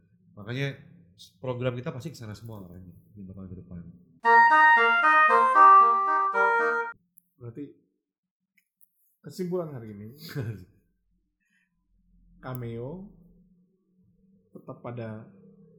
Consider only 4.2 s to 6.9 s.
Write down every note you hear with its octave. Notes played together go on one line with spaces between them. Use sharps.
A#3 A#5
D#4 A#5
A#3 F5
D#4 D#5
A#3 C5
D#4 G4
A#3
D#4
G3 A#4
A#3 D#4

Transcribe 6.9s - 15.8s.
Berarti kesimpulan hari ini cameo tetap pada